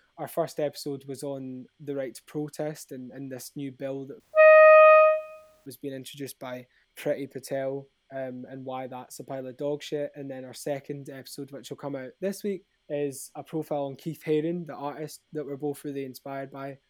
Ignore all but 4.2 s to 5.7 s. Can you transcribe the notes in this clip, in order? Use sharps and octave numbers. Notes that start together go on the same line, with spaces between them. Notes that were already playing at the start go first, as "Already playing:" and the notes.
D#5